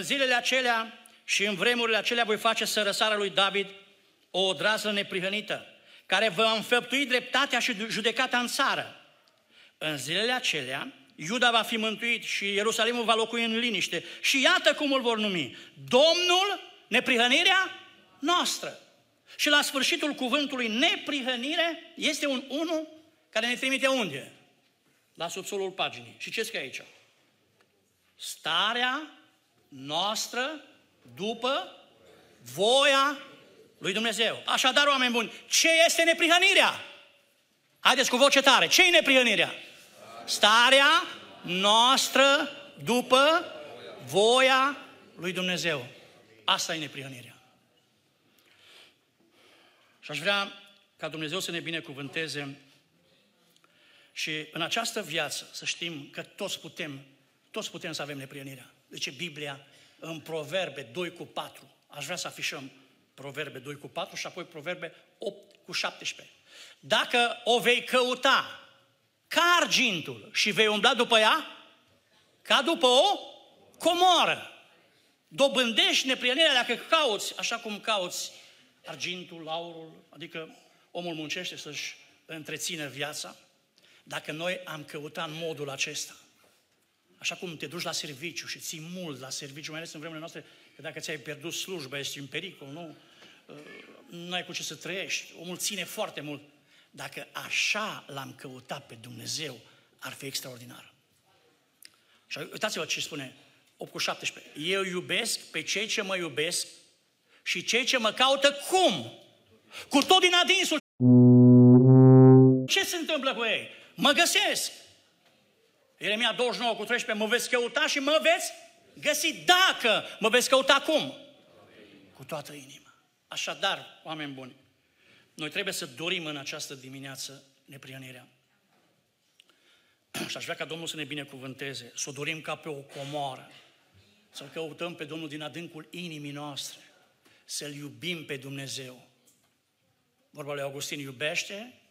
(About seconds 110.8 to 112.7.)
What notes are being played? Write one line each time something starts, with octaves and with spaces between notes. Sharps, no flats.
B2
C3